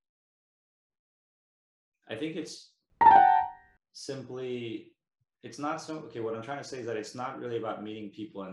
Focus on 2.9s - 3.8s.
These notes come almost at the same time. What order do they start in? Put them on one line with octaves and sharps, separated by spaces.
A#5 A5 G5 F#5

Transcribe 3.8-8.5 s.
simply, it's not so. Okay, what I'm trying to say is that it's not really about meeting people in